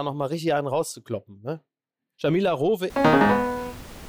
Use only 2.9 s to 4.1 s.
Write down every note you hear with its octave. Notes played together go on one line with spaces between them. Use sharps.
C#4
D#3
C#3
G#2
B3